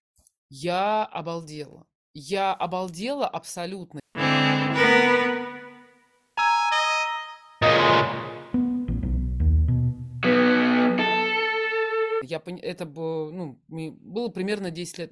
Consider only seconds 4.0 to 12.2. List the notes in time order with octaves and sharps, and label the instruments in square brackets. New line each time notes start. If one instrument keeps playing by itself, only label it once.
[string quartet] D3 E3 G#3 C4
B3 A#4 B4
[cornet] G#5 [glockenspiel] A#5 E6
[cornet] D#5
[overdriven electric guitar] A#2 C#3 [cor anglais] D#5
[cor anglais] G#3
[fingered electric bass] B3
A1
B1
D#2
B2
[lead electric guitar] F#3 B3
A4